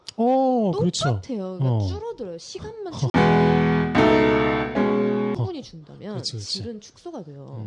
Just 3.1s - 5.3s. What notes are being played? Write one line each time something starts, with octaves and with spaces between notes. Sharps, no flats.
E2 B2 G#3 B3
C#2 B2 A3 D#4 A4
B2 G#3 C#4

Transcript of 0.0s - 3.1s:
어, 그렇죠. 똑같아요. 그러니까 어. 줄어들어요. 시간만